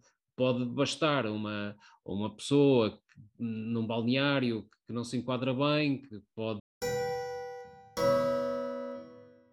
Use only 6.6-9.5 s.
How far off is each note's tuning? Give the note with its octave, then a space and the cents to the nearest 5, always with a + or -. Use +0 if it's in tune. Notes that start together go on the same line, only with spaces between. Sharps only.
B4 -15 G5 -10
B3 +0 E4 -30 C#5 +0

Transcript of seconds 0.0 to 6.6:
pode bastar uma, uma pessoa que, num balneário que não se enquadra bem, que pode,